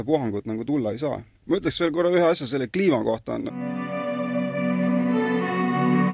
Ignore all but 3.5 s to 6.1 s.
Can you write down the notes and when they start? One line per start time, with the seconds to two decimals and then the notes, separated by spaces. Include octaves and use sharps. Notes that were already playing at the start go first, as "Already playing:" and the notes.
Already playing: C#3 F#3 B3
3.60 D5
4.51 C#3 F#3 B3 D5
5.12 A4
5.43 F#4
5.72 D3 F#3 B3 F#4